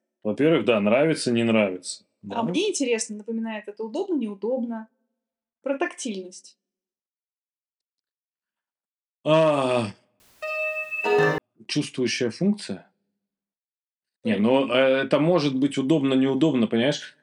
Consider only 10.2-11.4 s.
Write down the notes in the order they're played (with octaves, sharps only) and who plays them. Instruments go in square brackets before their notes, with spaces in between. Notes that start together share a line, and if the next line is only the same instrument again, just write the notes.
[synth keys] D#5 [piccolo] E7
[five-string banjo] B3 A#4 B5 [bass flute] G#4
[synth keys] D#3 [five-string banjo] C4 C5 D5 [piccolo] A6